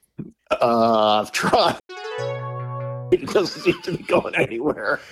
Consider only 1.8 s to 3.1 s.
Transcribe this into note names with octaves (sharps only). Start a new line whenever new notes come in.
F#4
G#4
A4
B4
B2 C#5
B2
B2
B2